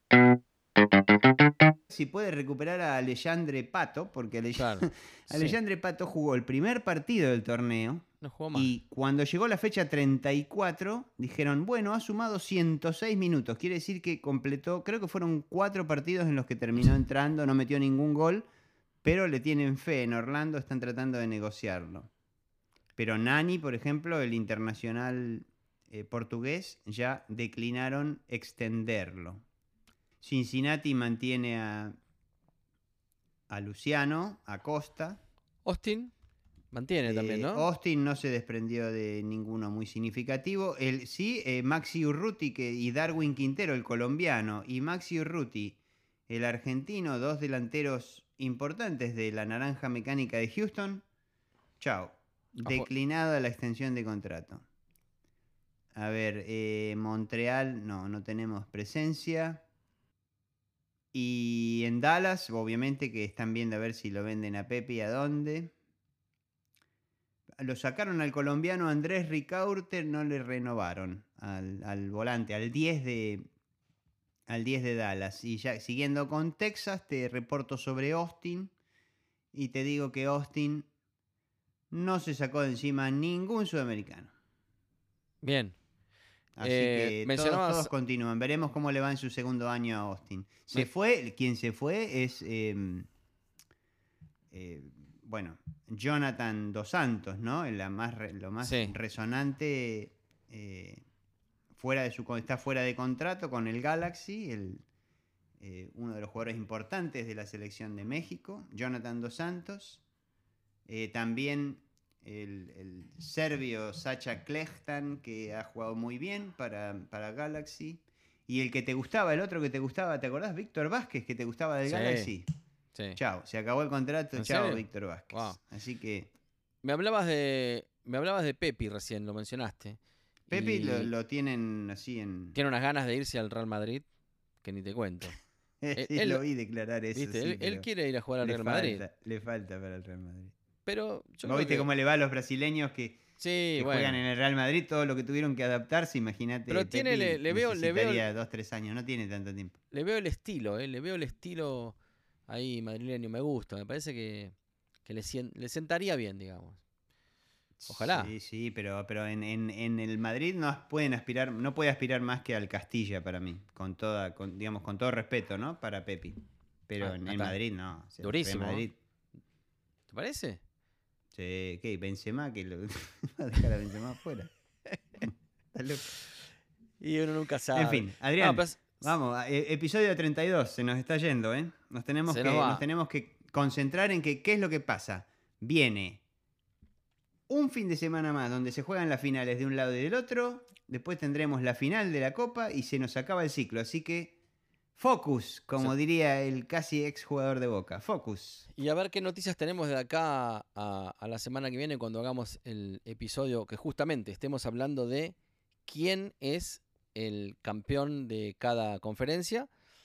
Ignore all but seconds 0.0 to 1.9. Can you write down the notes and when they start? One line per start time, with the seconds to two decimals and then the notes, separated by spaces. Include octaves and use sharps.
0.13 B2
0.77 G#2
0.93 G2
1.09 G#2
1.24 C3
1.40 D3
1.61 D#3